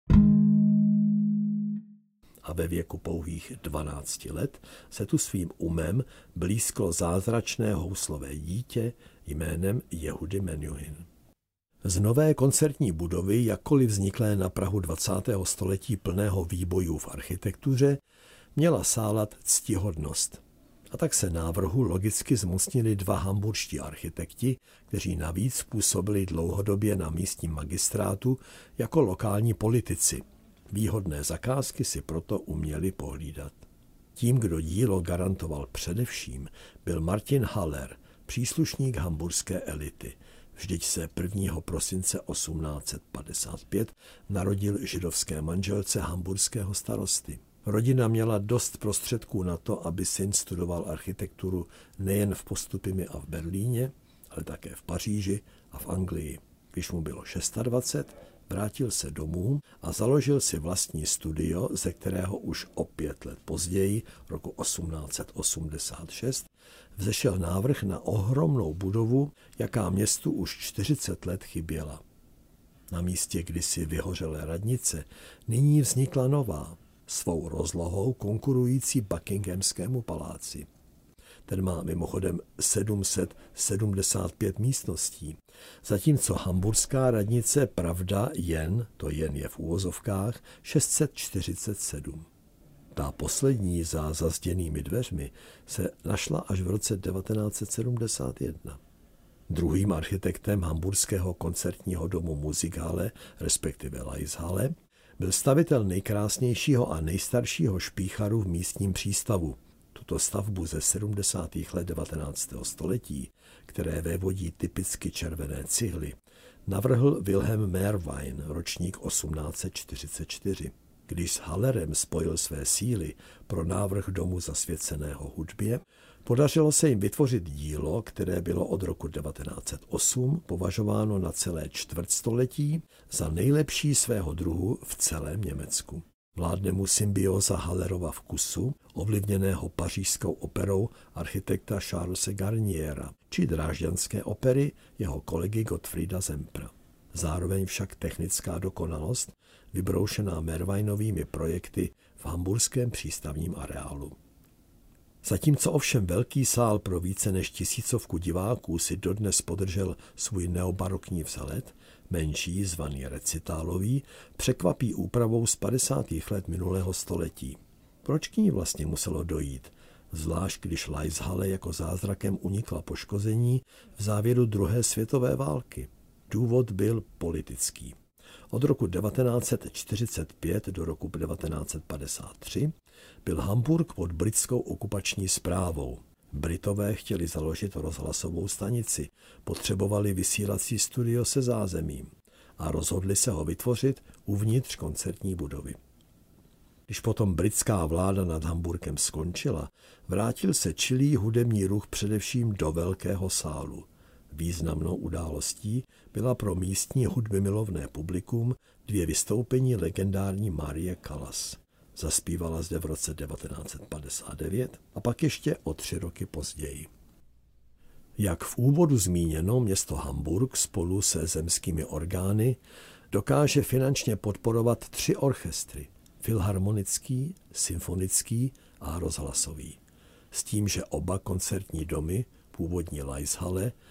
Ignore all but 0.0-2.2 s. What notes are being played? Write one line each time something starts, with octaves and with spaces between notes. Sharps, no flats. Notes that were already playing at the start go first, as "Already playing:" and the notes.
D#3 G#3